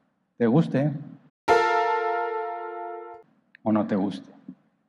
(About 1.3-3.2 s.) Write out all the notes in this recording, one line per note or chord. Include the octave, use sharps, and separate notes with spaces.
F4 A4 A#4